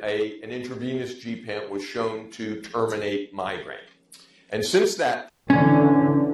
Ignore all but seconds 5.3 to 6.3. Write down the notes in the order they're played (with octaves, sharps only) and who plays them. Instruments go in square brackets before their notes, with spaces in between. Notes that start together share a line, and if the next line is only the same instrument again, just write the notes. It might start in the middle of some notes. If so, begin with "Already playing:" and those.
[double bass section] D3 E3 [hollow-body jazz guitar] C#4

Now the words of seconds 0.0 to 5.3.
a, an intravenous gepant was shown to terminate migraine. And since that